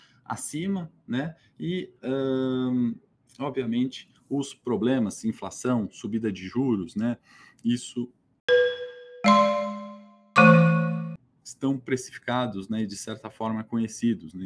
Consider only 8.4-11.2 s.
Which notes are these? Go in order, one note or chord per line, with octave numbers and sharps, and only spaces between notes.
B4
G#3 D5 C6
E3 A3 C5 C#6 D6